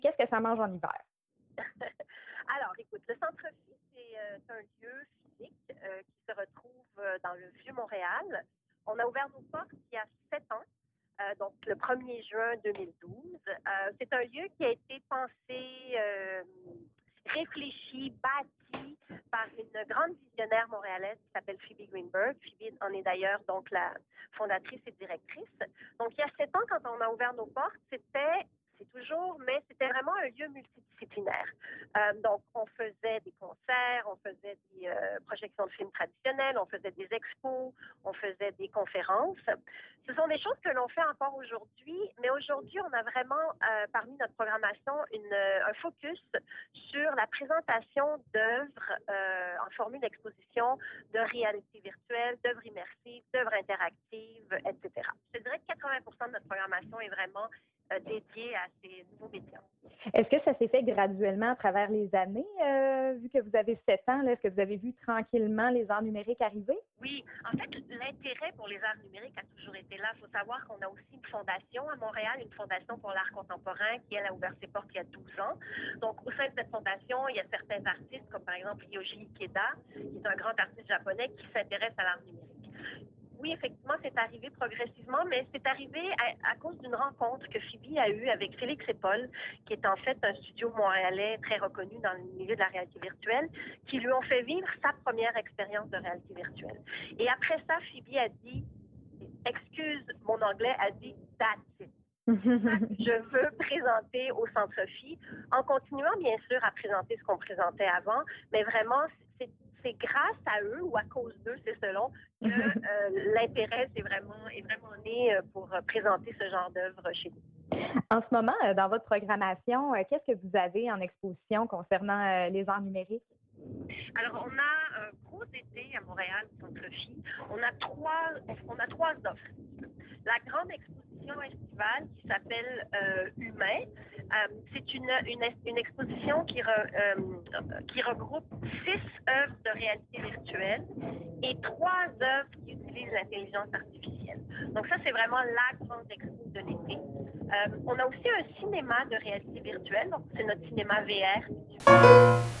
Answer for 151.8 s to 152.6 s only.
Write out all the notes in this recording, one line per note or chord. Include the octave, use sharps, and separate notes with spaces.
A#2 C#5
B4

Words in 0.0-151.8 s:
Qu'est-ce que ça mange en hiver? Alors, écoute, le Centre Phi, c'est un lieu euh, qui se retrouve euh, dans le Vieux-Montréal. On a ouvert nos portes il y a sept ans, euh, donc le 1er juin 2012. c'est un lieu qui a été pensé, réfléchi, bâti par une grande visionnaire montréalaise qui s'appelle Phoebe Greenberg. Phoebe en est d'ailleurs donc la fondatrice et directrice. Donc il y a sept ans, quand on a ouvert nos portes, c'était c'est toujours, mais c'était vraiment un lieu multidisciplinaire. Euh, donc, on faisait des concerts, on faisait des euh, projections de films traditionnels, on faisait des expos, on faisait des conférences. Ce sont des choses que l'on fait encore aujourd'hui, mais aujourd'hui, on a vraiment, euh, parmi notre programmation, un focus sur la présentation d'œuvres en formule d'exposition, de réalité virtuelle, d'œuvres immersives, d'œuvres interactives, etc. Je dirais que 80 de notre programmation est vraiment euh, dédiés à ces nouveaux médias. Est-ce que ça s'est fait graduellement à travers les années, euh, vu que vous avez sept ans? Est-ce que vous avez vu tranquillement les arts numériques arriver? Oui, en fait, l'intérêt pour les arts numériques a toujours été là. Il faut savoir qu'on a aussi une fondation à Montréal, une fondation pour l'art contemporain qui, elle, a ouvert ses portes il y a 12 ans. Donc, au sein de cette fondation, il y a certains artistes, comme par exemple Yoji Ikeda, qui est un grand artiste japonais qui s'intéresse à l'art numérique oui, effectivement, c'est arrivé progressivement, mais c'est arrivé à, cause d'une rencontre que Phoebe a eue avec Félix et Paul, qui est en fait un studio montréalais très reconnu dans le milieu de la réalité virtuelle, qui lui ont fait vivre sa première expérience de réalité virtuelle. Et après ça, Phoebe a dit, excuse mon anglais, a dit, that's it. je veux présenter au Centre Phi, en continuant bien sûr à présenter ce qu'on présentait avant, mais vraiment, c'est grâce à eux ou à cause d'eux, c'est selon, que euh, l'intérêt est vraiment, est vraiment né euh, pour euh, présenter ce genre d'œuvre chez nous. En ce moment, dans votre programmation, qu'est-ce que vous avez en exposition concernant les arts numériques? Alors, on a un gros été à Montréal, Centre Phi. On a trois, on a trois offres. La grande exposition estivale qui s'appelle euh, Humain, euh, c'est une, exposition qui, euh, qui regroupe six œuvres de réalité virtuelle et trois œuvres qui utilisent l'intelligence artificielle. Donc ça, c'est vraiment la grande expo de l'été. on a aussi un cinéma de réalité virtuelle, donc c'est notre cinéma VR, si tu